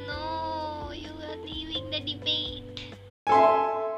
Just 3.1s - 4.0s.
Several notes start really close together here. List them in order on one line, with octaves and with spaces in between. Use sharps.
G#5 A4 C6 E5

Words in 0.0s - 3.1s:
no, you are leaving the debate.